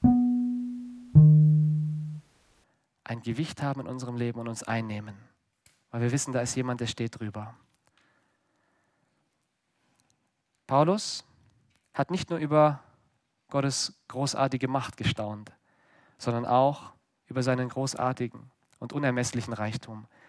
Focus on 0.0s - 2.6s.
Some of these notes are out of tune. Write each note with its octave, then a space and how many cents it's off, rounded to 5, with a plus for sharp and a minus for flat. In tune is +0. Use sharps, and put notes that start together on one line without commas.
B3 -10
D#3 -30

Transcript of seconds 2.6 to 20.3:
ein Gewicht haben in unserem Leben und uns einnehmen. Weil wir wissen, da ist jemand, der steht drüber. Paulus hat nicht nur über Gottes großartige Macht gestaunt, sondern auch über seinen großartigen und unermesslichen Reichtum.